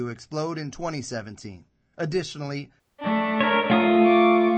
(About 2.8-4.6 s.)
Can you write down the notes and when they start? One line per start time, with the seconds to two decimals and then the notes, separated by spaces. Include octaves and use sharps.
3.00 A3 D4
3.41 A#4 C#5
3.70 A3 F4 D#6
4.03 C#6 D6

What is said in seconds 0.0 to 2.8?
to explode in 2017. Additionally,